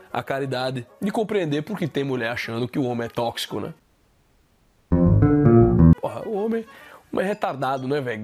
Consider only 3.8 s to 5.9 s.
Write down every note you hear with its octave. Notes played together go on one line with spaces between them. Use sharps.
F2
G#1
D3
A#2
A#1
E2